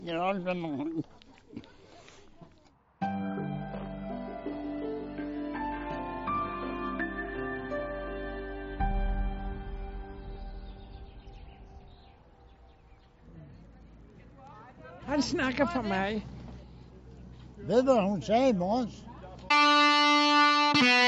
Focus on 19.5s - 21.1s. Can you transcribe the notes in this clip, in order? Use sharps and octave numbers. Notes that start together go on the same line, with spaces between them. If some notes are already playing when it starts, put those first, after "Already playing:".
Already playing: D4
D4
B3